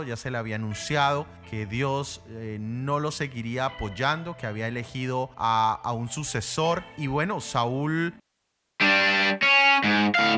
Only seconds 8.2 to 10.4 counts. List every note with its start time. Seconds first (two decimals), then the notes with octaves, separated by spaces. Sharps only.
8.81 G3 D4
9.43 C#4
9.84 G#2
10.15 A2 F5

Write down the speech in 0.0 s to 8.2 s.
ya se le había anunciado que Dios eh, no lo seguiría apoyando, que había elegido a, a un sucesor y bueno, Saúl